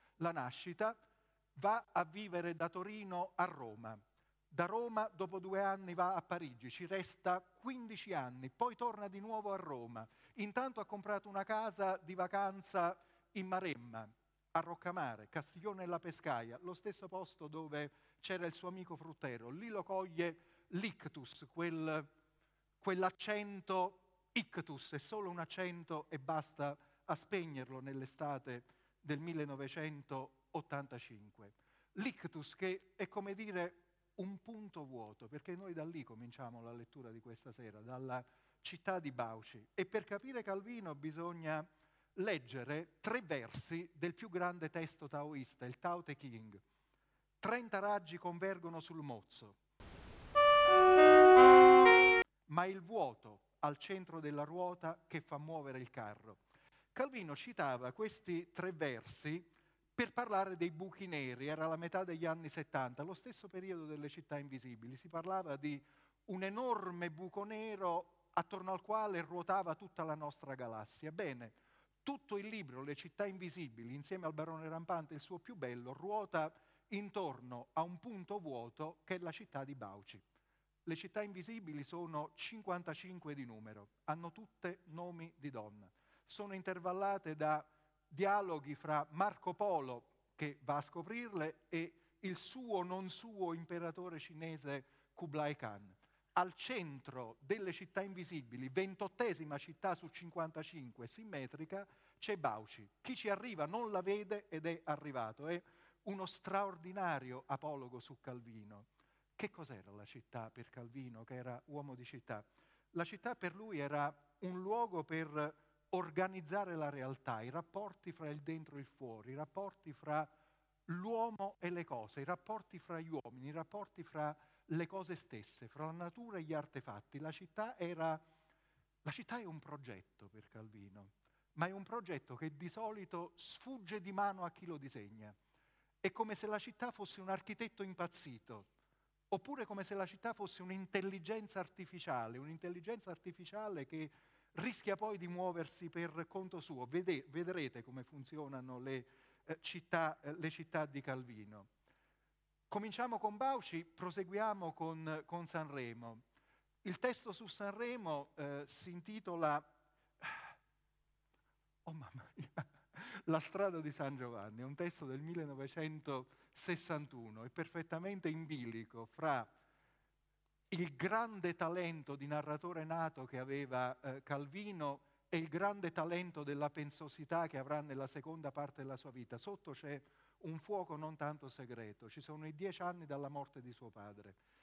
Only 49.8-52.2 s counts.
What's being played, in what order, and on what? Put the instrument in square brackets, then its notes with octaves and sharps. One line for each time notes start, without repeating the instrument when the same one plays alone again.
[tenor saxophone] D5
[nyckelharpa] F#4
[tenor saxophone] D#4
C4
A#4